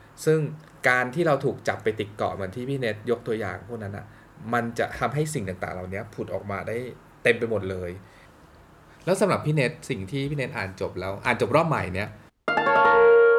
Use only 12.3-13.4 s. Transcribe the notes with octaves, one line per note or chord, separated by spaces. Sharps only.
F5
A5
C#5
F5
A#4